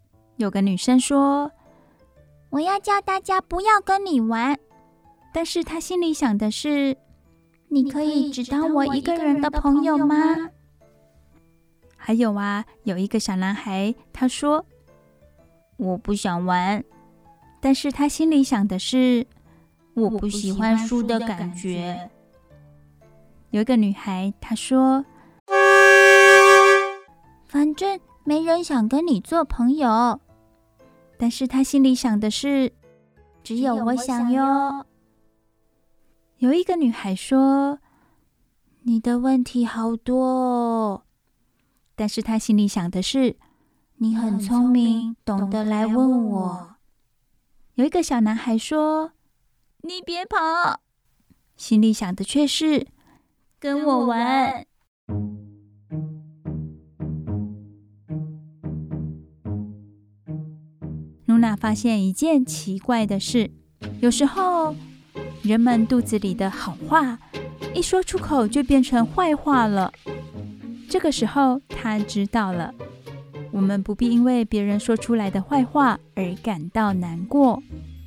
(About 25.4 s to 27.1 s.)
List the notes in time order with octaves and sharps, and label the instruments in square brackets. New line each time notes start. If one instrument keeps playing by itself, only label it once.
[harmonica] G4 C#5